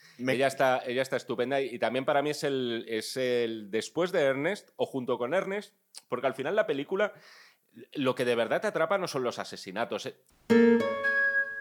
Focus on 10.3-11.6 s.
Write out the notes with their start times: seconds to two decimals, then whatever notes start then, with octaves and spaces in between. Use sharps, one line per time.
10.50 A#3 A4
10.80 C#5
11.03 G#6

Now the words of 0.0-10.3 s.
Me- Ella, está, ella está estupenda y, y también para mí es el, es el después de Ernest o junto con Ernest, porque al final la película lo que de verdad te atrapa no son los asesinatos, eh,